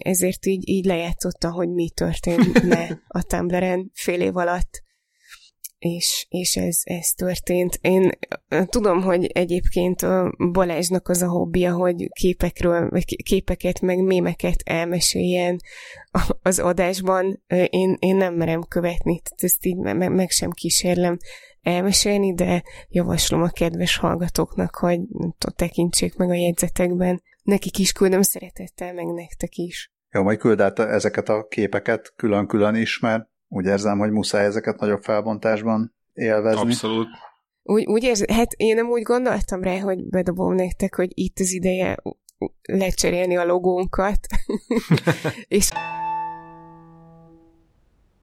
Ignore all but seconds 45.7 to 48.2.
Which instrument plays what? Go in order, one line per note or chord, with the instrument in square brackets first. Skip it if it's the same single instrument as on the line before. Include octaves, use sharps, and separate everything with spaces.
[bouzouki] E3 A5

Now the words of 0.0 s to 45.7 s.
ezért így, így lejátszotta, hogy mi történt a Tumblr-en fél év alatt és, és ez, ez történt. Én tudom, hogy egyébként a Balázsnak az a hobbija, hogy képekről, vagy képeket, meg mémeket elmeséljen az adásban. Én, én nem merem követni, tehát ezt így meg, meg sem kísérlem elmesélni, de javaslom a kedves hallgatóknak, hogy tekintsék meg a jegyzetekben. Nekik is küldöm szeretettel, meg nektek is. Jó, majd küld át ezeket a képeket külön-külön is, mert úgy érzem, hogy muszáj ezeket nagyobb felbontásban élvezni. Abszolút. Úgy, úgy érz, hát én nem úgy gondoltam rá, hogy bedobom nektek, hogy itt az ideje lecserélni a logónkat, és